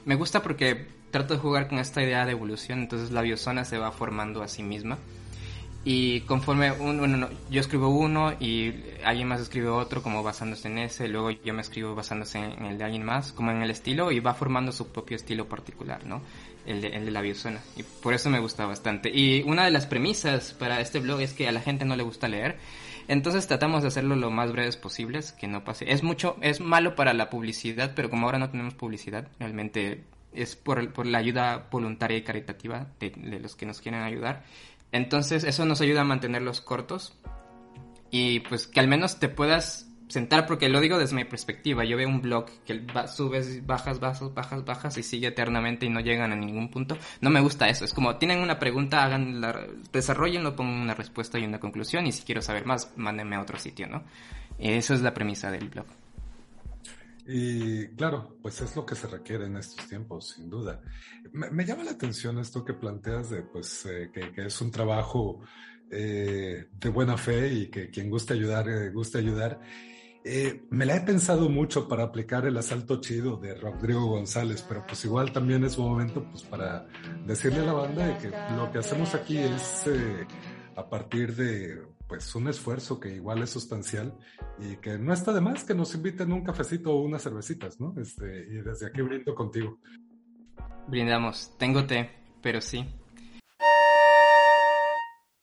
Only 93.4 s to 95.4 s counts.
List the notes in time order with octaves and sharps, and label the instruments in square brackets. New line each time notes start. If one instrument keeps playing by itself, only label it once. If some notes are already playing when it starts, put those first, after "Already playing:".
[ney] D5 [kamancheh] A#5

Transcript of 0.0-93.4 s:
Me gusta porque trato de jugar con esta idea de evolución, entonces la biozona se va formando a sí misma. Y conforme un, bueno, yo escribo uno y alguien más escribe otro como basándose en ese, luego yo me escribo basándose en el de alguien más, como en el estilo y va formando su propio estilo particular, ¿no? El de, el de la biozona. Y por eso me gusta bastante. Y una de las premisas para este blog es que a la gente no le gusta leer. Entonces tratamos de hacerlo lo más breves posibles, que no pase. Es mucho, es malo para la publicidad, pero como ahora no tenemos publicidad, realmente es por, por la ayuda voluntaria y caritativa de, los que nos quieren ayudar. Entonces eso nos ayuda a mantenerlos cortos y pues que al menos te puedas sentar, porque lo digo desde mi perspectiva, yo veo un blog que subes, bajas, bajas, bajas, bajas y sigue eternamente y no llegan a ningún punto. No me gusta eso, es como tienen una pregunta, hagan la, desarrollenlo, pongan una respuesta y una conclusión y si quiero saber más, mándenme a otro sitio, ¿no? Eso es la premisa del blog. Y claro, pues es lo que se requiere en estos tiempos, sin duda. Me, me llama la atención esto que planteas de, pues, eh, que, que, es un trabajo eh, de buena fe y que quien guste ayudar, eh, guste ayudar. Eh, me la he pensado mucho para aplicar el asalto chido de Rodrigo González, pero pues igual también es un momento pues para decirle a la banda de que lo que hacemos aquí es eh, a partir de pues un esfuerzo que igual es sustancial y que no está de más que nos inviten un cafecito o unas cervecitas, ¿no? Este, y desde aquí brindo contigo. Brindamos, tengo té, pero sí.